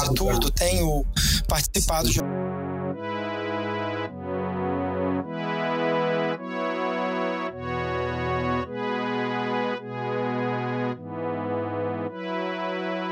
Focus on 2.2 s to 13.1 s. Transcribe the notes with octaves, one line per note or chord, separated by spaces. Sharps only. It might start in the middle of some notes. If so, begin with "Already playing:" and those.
Already playing: F#2 C#3 F#3
G#2 G#3 E4 B4
F#2 C#3 F#3 B3
E3 G#3 B3 E4 B4
F#3 B3 E4 C#5
E2 B2 B3 F#4 C#5
B2 G#3 B3 G#4 B4
B2 G#3 B3 G#4
G#2 E3 B3
F#3 E4 B4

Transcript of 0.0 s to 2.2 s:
e tudo. Tenho participado de